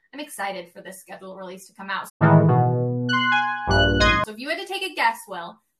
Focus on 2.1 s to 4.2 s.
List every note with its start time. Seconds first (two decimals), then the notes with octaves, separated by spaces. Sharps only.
2.21 A2 D#3 E3 G#3
2.48 B2
3.09 C6 F#6
3.32 G#5
3.67 A#1 G2 F#6
4.00 A1 D#5 C6 G#6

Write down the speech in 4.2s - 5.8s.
So if you had to take a guess, Will,